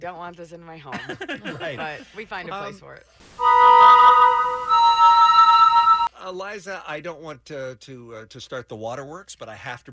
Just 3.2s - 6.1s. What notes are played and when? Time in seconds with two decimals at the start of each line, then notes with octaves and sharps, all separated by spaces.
3.40 B4 A#5 B5 D#6
4.67 A#5 E6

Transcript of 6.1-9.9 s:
Eliza, I don't want to to uh, to start the waterworks, but I have to